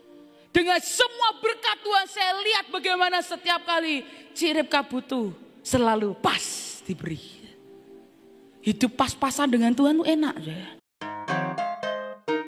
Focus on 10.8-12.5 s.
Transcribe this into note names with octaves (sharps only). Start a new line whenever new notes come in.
G#2
D#3 F3 C4 G4 C#5 F#5
G#3 F5
G#3 C5 D#5
D#4 A#4